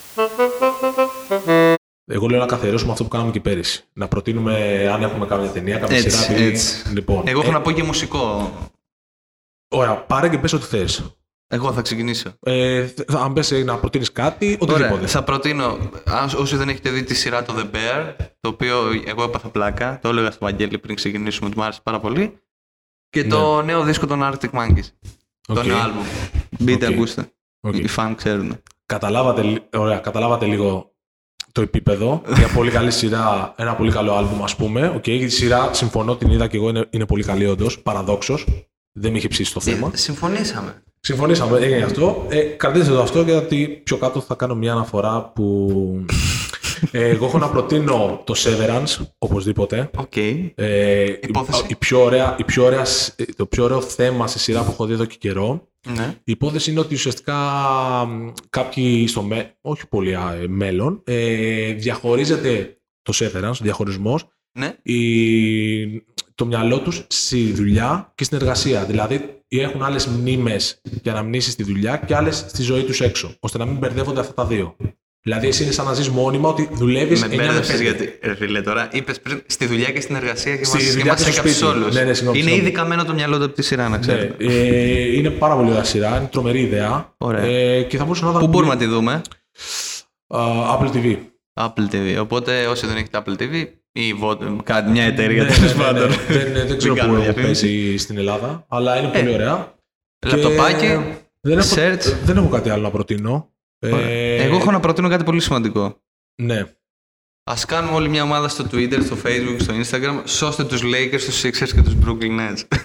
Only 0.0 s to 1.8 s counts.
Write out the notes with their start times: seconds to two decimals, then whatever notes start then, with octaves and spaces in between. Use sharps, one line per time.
0.18 A3
0.39 B3
0.61 C4
0.83 C4
0.98 C4
1.31 G3
1.47 E3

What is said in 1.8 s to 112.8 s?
εγώ λέω να καθιερώσουμε αυτό που κάναμε και πέρυσι. Να προτείνουμε αν έχουμε κάποια ταινία, κάποια Έτσι, σειρά. επειδή- έτσι. Λοιπόν, Εγώ έχω ε, να πω και μουσικό. Ωραία, πάρε και πες ό,τι θες. Εγώ θα ξεκινήσω. Ε, th- αν πες ε, να προτείνεις κάτι, Ωραία, οτιδήποτε. θα προτείνω, αν- όσοι δεν έχετε δει τη σειρά το The Bear, το οποίο εγώ έπαθα πλάκα, το έλεγα στο Βαγγέλη πριν ξεκινήσουμε ότι μου άρεσε πάρα πολύ, και το νέο δίσκο των Arctic Monkeys, το Ναι. Οκ. νέο άλμπουμ. Μπείτε, ΟΚ. ακούστε. Οκ. Οι φαν ξέρουν. Καταλάβατε, λι- ωραία, καταλάβατε λίγο το επίπεδο. Μια πολύ καλή σειρά, ένα πολύ καλό άλμπουμ, ας πούμε. ΟΚ, η σειρά, συμφωνώ, την είδα και εγώ, είναι, είναι πολύ καλή όντως, παραδόξως. Δεν με είχε ψήσει το θέμα. Ε, συμφωνήσαμε. Συμφωνήσαμε, έγινε αυτό. Ε, κρατήστε το αυτό γιατί πιο κάτω θα κάνω μια αναφορά που... Ε, εγώ έχω να προτείνω το Severance, οπωσδήποτε. Οκ. Ε, η, Υπόθεση. η πιο ωραία, η πιο ωραία, σ- ε, το πιο ωραίο θέμα σε σειρά που έχω δει εδώ και καιρό. Ναι. Η υπόθεση είναι ότι ουσιαστικά μ, κάποιοι στο με, όχι πολύ α, ε, μέλλον, ε, διαχωρίζεται το Severance, ο διαχωρισμός, Ναι. η, το μυαλό τους στη δουλειά και στην εργασία. Δηλαδή έχουν άλλες μνήμες και αναμνήσεις στη δουλειά και άλλες στη ζωή τους έξω, ώστε να μην μπερδεύονται αυτά τα δύο. Δηλαδή εσύ είναι σαν να ζεις μόνιμα ότι δουλεύεις Με 9 με μπέρδεψες 5. γιατί, ρε φίλε, τώρα είπες πριν στη δουλειά και στην εργασία και Στη μας, και δουλειά μας και στο έκαψες σπίτι. όλους. Ναι, ναι, συγγνώμη, είναι συγγνώμη. ήδη καμένο το μυαλό του από τη σειρά, να Ναι, ξέρετε. ε, είναι πάρα πολύ ωραία σειρά, είναι τρομερή ιδέα. Ωραία. Ε, και θα μπορούσα να ήταν Πού πολύ- μπορούμε να τη δούμε; Α, Apple TV. Apple TV. Οπότε όσοι δεν έχετε Apple TV ή Vodafone, κάτι, μια εταιρεία Ναι, τέλος ναι, ναι, πάντων. ναι. Δεν, δεν ξέρω κάνουμε πού διαφήμιση. παίζει στην Ελλάδα, αλλά είναι πολύ ωραία. Λαπτοπάκι. Και Δεν έχω, search. δεν έχω κάτι άλλο να προτείνω. Ωραία. Ε, Εγώ έχω να προτείνω κάτι πολύ σημαντικό. Ναι. Α κάνουμε όλη μια ομάδα στο Twitter, στο Facebook, στο Instagram. Σώστε τους Lakers, τους Sixers και τους Brooklyn Nets.